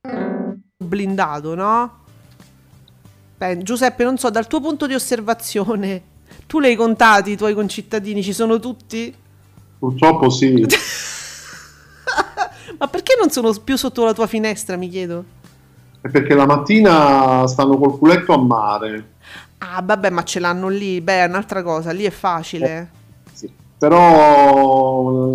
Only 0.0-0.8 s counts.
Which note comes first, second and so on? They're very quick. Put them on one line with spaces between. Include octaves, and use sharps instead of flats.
C4 B3 A3 F#3 G3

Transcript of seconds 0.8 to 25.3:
blindato, no? Beh, Giuseppe, non so, dal tuo punto di osservazione, tu li hai contati i tuoi concittadini, ci sono tutti? Purtroppo sì. Ma perché non sono più sotto la tua finestra, mi chiedo? È perché la mattina stanno col culetto a mare. Ah, vabbè, ma ce l'hanno lì, beh, è un'altra cosa, lì è facile. Sì. Però